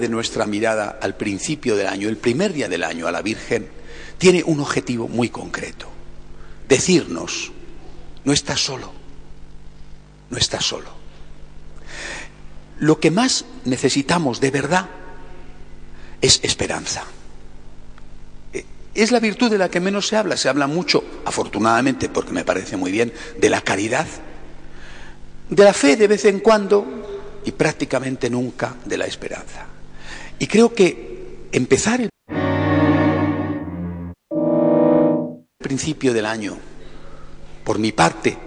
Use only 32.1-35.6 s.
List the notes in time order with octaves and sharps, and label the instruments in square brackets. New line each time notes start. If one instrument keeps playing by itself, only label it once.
[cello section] G2 D#3 A#3 C#4 D4 F#4
F2
[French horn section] A2 D#3 E3 B3 D#4 D5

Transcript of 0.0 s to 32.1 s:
de nuestra mirada al principio del año, el primer día del año, a la Virgen, tiene un objetivo muy concreto. Decirnos, no estás solo, no estás solo. Lo que más necesitamos de verdad es esperanza. Es la virtud de la que menos se habla. Se habla mucho, afortunadamente, porque me parece muy bien, de la caridad, de la fe de vez en cuando, y prácticamente nunca de la esperanza. Y creo que empezar el